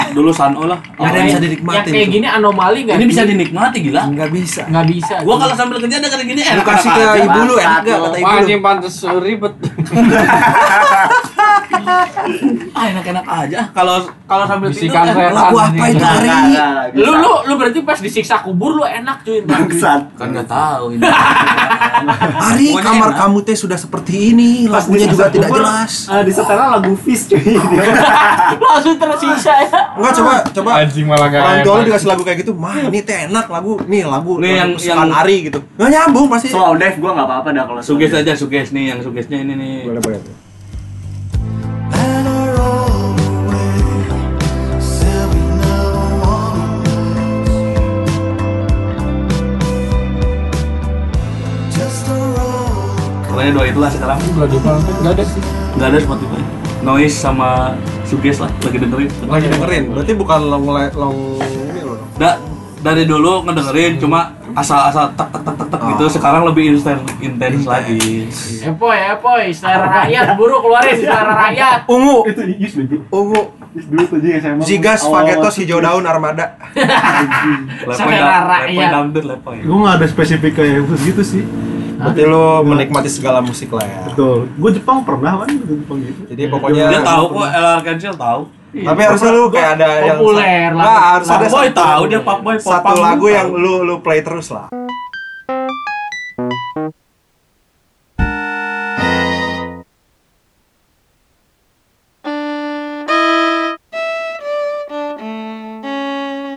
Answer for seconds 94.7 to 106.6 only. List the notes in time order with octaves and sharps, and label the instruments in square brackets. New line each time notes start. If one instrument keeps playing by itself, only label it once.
[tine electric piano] B3
B5
G6
C4
D6
G#5
B6
B2
B5
D#3
[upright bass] G#3 D4 [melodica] A#4 F#5 A5
[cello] F2 B4 [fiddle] D#5 A#5
[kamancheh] D4
E4 D#5
[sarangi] E5
D5
D4
A3
C#4